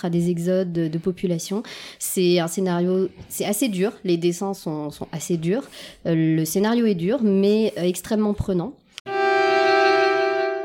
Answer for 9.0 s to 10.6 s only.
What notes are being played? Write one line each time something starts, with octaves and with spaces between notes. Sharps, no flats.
E4 F#4 G4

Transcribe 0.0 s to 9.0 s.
à des exodes de, de population. C'est un scénario, c'est assez dur, les dessins sont, sont assez durs, euh, le scénario est dur, mais euh, extrêmement prenant.